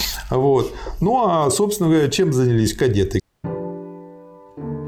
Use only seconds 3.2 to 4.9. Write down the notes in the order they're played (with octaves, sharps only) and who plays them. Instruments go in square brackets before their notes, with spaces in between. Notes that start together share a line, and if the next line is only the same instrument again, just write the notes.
[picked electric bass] F3 [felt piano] D4 G4 B4
[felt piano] D#2 D3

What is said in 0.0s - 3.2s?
Вот. Ну, а, собственно говоря, чем занялись кадеты?